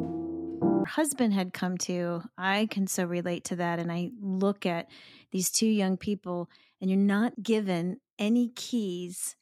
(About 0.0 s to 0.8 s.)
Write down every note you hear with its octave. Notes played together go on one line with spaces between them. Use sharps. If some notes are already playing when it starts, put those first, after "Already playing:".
Already playing: F2 E3 A#3
E3 G3 A#3 D4 F4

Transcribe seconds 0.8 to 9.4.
husband had come to. I can so relate to that. And I look at these two young people, and you're not given any keys